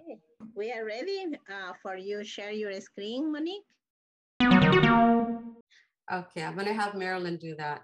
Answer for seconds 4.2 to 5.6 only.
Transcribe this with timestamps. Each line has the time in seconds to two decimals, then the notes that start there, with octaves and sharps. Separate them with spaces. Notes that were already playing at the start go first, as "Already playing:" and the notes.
4.40 B3
4.51 F#3
4.62 D#3
4.72 F#4
4.83 A#3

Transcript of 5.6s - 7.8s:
Okay, I'm gonna have Marilyn do that.